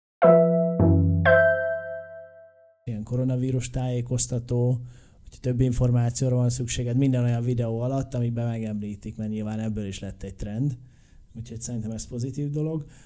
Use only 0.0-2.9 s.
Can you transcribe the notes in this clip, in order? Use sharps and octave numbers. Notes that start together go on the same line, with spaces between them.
F3 B4 E5
F#2 E3
C5 E5 G6